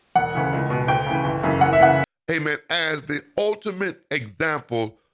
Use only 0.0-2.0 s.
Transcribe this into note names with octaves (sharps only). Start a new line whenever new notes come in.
E1 F#5
D2 C#3 E3
C#2
B2
D2 G5
C#3 E3
G1
F#2 C#3 E3
F#1 F#5
E5
C#3 E3 F#5